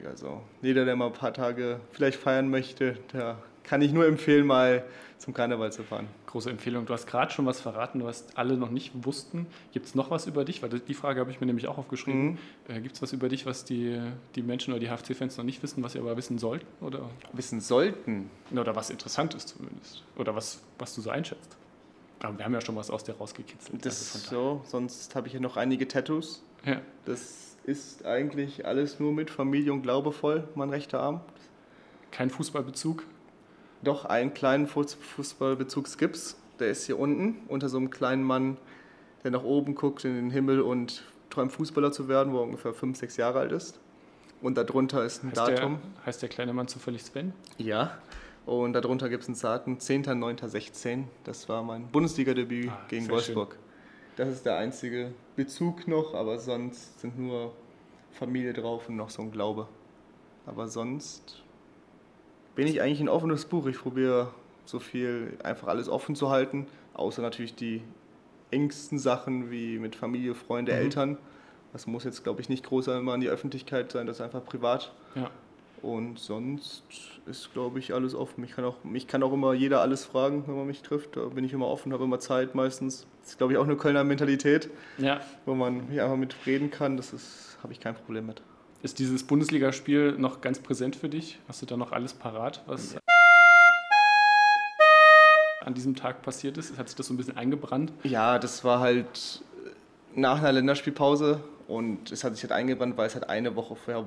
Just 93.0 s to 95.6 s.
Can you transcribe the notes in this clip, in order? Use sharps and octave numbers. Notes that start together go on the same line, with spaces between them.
F5
G#5
D#5